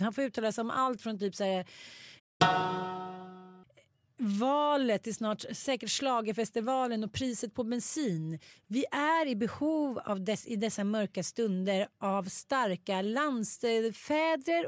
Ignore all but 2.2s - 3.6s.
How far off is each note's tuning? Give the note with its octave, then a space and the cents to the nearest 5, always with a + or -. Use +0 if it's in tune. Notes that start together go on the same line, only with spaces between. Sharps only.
F#3 -5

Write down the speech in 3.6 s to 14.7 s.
valet till snart säkert schlagerfestivalen och priset på bensin. Vi är i behov av dess, i dessa mörka stunder av starka landsfäder